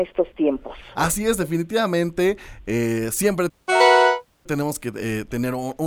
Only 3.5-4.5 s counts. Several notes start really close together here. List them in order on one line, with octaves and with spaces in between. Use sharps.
F#4 E5 A#4 B4 F#5